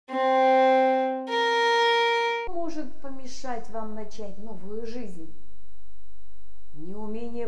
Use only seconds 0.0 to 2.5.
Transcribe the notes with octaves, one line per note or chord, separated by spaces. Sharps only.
C4
A#4